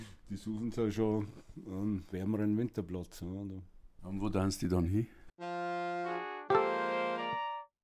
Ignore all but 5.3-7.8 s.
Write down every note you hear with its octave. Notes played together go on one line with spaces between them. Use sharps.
F3 F4
D4 F#4 G#4
F3 G#3 A#3 G4 A4 C5
D5 A#5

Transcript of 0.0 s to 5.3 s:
Die suchen sich schon einen wärmeren Winterplatz. Ja, da- Und wo Sie die dann hin?